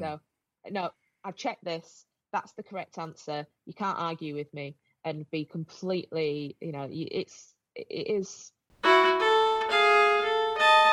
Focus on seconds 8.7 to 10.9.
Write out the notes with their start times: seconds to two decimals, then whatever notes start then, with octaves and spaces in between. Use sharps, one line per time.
8.83 E4 F#4
9.19 A4
9.68 G#4 F5
10.23 A4
10.57 D#5 A5